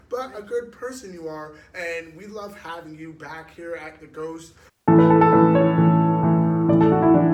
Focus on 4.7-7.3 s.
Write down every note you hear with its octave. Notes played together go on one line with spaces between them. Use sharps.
A2 E3 A4
B4
A4
A4
A2 E3 B4
C#5
A2 E3
A2 E3
A2 E3 D5
A4
F#4
E4
E3 D4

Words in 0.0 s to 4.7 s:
but a good person you are, and we love having you back here at the Ghost.